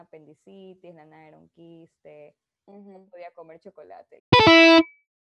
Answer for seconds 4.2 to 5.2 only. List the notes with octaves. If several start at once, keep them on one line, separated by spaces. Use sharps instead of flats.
B4
A4
E4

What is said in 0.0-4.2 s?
apendicitis, la nada era un quiste, no podía comer chocolate,